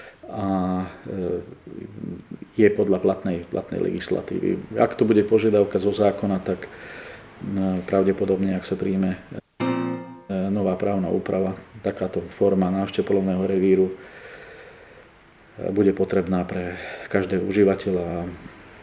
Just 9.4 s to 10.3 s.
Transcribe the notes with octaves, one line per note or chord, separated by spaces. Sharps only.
A#2 F3 C4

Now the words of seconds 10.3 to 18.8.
nová právna úprava, takáto forma návštev polovného revíru bude potrebná pre každého užívateľa a